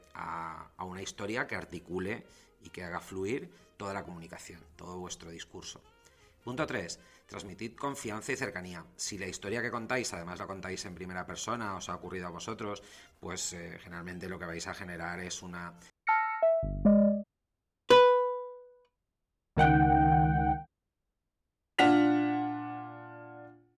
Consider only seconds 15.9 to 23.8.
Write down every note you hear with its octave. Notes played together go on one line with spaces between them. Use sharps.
A5 E6 F6 A#6 C#7
E5
G1
G#3 D5 D#5
B4
C#2 D#3 F#5 G5
A#2 D4 F4 F#5 B6 F7